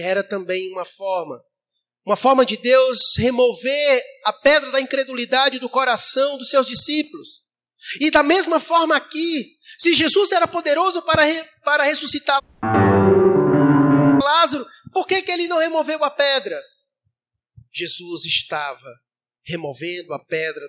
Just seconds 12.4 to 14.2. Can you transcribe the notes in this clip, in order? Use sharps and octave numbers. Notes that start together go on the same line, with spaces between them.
A2
G2
E3
G3
F#3
G3
F#3
D3
C#3
D3
C#3
D3
C#3
D3
C#3
D3
C#3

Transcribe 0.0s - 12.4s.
era também uma forma, uma forma de Deus remover a pedra da incredulidade do coração dos seus discípulos. E da mesma forma aqui, se Jesus era poderoso para, para ressuscitar